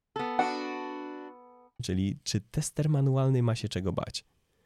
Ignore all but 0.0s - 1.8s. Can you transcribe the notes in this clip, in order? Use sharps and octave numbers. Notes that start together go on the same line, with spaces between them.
B3 A4
D4 F#4 F#5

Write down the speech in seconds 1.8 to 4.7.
czyli czy tester manualny ma się czego bać?